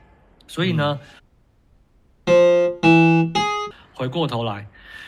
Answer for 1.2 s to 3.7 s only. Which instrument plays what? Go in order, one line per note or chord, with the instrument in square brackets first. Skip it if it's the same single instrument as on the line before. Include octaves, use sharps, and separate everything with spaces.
[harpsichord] F3
E3
G#4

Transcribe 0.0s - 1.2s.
所以呢，